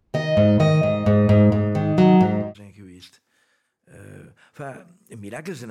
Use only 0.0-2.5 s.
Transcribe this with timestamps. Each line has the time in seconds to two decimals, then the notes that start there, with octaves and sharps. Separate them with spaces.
0.14 D#3 D#5
0.37 G#2
0.60 D#3 D#5
0.83 G#2
1.06 G#2
1.29 G#2
1.52 G#2
1.75 D#3
1.98 F#3
2.21 G#2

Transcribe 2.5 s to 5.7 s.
zijn geweest. Uh, enfin, mirakels zijn